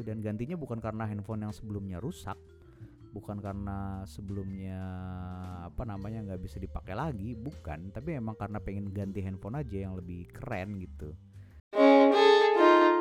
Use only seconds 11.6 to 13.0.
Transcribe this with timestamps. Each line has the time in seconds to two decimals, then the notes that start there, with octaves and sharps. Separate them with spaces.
11.74 G#3 C#4
12.13 G#4 A4
12.56 D#4 F4